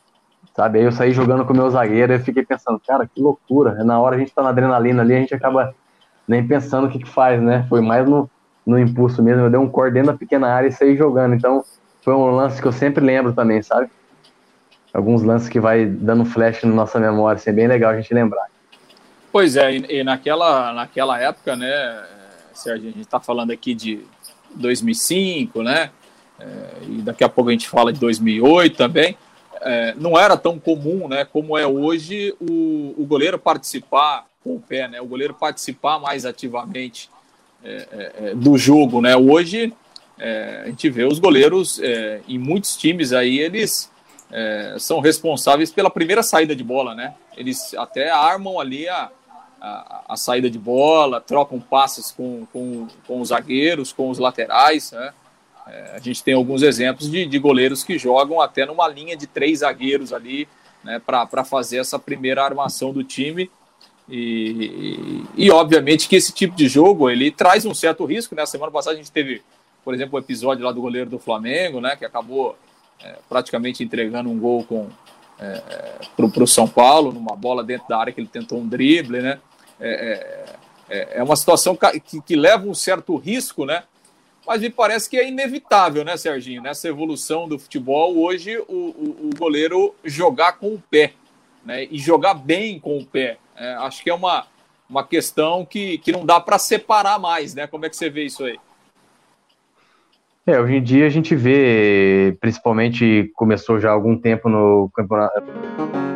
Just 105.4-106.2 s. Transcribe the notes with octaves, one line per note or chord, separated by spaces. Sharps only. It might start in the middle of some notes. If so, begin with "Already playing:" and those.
Already playing: C#4
G#3
A#3
G#3
D#3 G#3
C#3 F#3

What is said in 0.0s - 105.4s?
sabe? Aí eu saí jogando com o meu zagueiro e fiquei pensando, cara, que loucura. Na hora a gente tá na adrenalina ali, a gente acaba nem pensando o que, que faz, né? Foi mais no, no impulso mesmo. Eu dei um cor dentro da pequena área e saí jogando. Então foi um lance que eu sempre lembro também, sabe? Alguns lances que vai dando flash na nossa memória, assim, é bem legal a gente lembrar. Pois é, e, naquela, naquela época, né, Sérgio, a gente está falando aqui de 2005, né, é, e daqui a pouco a gente fala de 2008 também é, não era tão comum, né, como é hoje, o, o goleiro participar com o pé, né, o goleiro participar mais ativamente é, é, é do jogo, né. Hoje é, a gente vê os goleiros é, em muitos times aí eles são responsáveis pela primeira saída de bola, né. Eles até armam ali a, a, a saída de bola, trocam passes com, com, com os zagueiros, com os laterais, né. É, a gente tem alguns exemplos de, de, goleiros que jogam até numa linha de três zagueiros ali, né, para fazer essa primeira armação do time. E, e, e, obviamente que esse tipo de jogo ele traz um certo risco. Né? Semana passada a gente teve, por exemplo, o um episódio lá do goleiro do Flamengo, né, que acabou é, praticamente entregando um gol com é, para o São Paulo, numa bola dentro da área que ele tentou um drible. Né? É, é, é, é uma situação que, que leva um certo risco, né? Mas me parece que é inevitável, né, Serginho? Nessa evolução do futebol, hoje o, o, o goleiro jogar com o pé, né? E jogar bem com o pé. É, acho que é uma, uma questão que, que não dá para separar mais, né? Como é que você vê isso aí? É, hoje em dia a gente vê, principalmente começou já há algum tempo no campeonato,